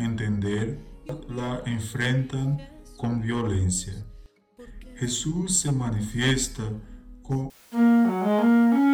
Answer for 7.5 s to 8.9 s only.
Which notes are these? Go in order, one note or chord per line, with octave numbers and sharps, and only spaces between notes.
A#3
F#3
G#3
A#3
C#4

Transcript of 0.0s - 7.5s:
entender, la enfrentan con violencia. Jesús se manifiesta con